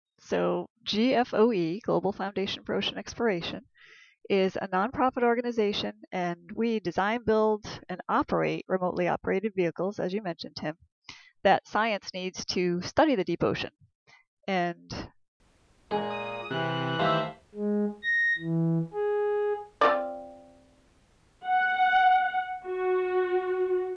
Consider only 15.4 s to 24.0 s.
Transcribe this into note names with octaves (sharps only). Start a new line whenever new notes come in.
A#2 G#3 A#3 G#4 G#5
D#6
C3 E3 F#6
D#3 G3 A3 A#3 C5 E5
G#3
A#6
E3
G#4
C4 F4 D5
F#5
F#4